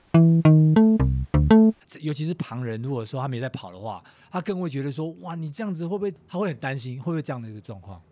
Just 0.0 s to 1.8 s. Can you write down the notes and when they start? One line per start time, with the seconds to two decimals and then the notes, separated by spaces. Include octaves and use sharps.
0.14 E3
0.45 D#3
0.76 A3
1.00 C2
1.34 D2
1.51 A3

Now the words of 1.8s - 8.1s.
尤其是旁人，如果说他没在跑的话，他更会觉得说，哇，你这样子会不会？他会很担心，会不会这样的一个状况？